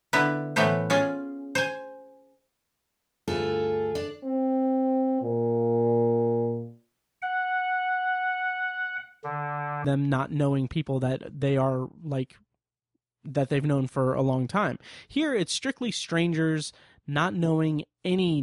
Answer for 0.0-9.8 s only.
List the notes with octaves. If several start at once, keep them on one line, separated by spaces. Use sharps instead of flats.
D3 B3 E4 B4
A2 E3 A3 B3 B4 C5
C#4 F4 G#4
C5 G#5
D2 G2 F4 G#4 A4
D4 D5
C4
A#2
F#5
D3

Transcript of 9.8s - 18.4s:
them not knowing people that they are like that they've known for a long time. Here it's strictly strangers not knowing any